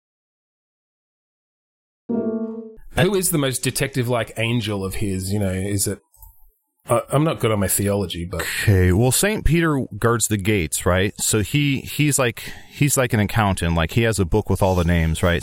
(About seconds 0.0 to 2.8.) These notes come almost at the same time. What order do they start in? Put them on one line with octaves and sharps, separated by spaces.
A#3 A3 A4